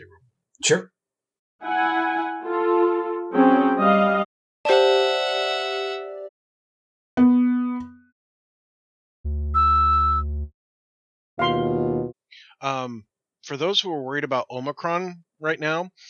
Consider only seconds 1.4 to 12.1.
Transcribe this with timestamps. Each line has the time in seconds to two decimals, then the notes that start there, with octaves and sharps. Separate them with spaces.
1.64 E4 F#5 G#5
2.44 F4 A4
3.34 F#3 C4 C#4 G#4 G5
3.76 G3 D#5 F5
4.65 G4 C5 D5 E5 F#5 A5
7.17 B3
9.24 D2
9.55 E6
11.39 D#2 B2 F4 F5 C6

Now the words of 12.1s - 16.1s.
Um, for those who are worried about Omicron right now,